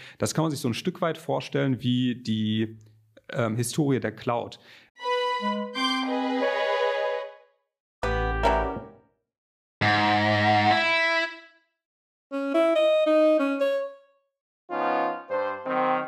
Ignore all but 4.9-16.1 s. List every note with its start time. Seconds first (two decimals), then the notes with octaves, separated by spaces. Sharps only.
5.01 B4 B5
5.42 G#3
5.76 C4 C6 D6 G6
6.07 G#4 B4 D#5
6.42 C#5
8.03 A1 B3 G4 B4
8.43 E3 F#3 G3 C#4 A#4 E5
9.82 G#2
10.71 E4
12.32 C#4
12.54 E4
12.75 D#5
13.06 D#4
13.39 C#4
13.60 C#5
14.71 F3 B3 C#4 D#4 F4
15.30 G2 D4 C5
15.66 D#3 F#3 C4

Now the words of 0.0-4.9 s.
Das kann man sich so ein Stück weit vorstellen wie die ähm, Historie der Cloud